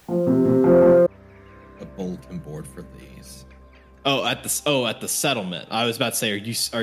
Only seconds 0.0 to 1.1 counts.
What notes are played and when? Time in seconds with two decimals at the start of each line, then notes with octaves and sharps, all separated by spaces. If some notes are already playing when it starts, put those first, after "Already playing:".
0.08 F3
0.27 C3
0.45 C3
0.64 F3
0.82 F3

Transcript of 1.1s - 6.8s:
a, a bulletin board for these. oh at the oh at the settlement i was about to say are you are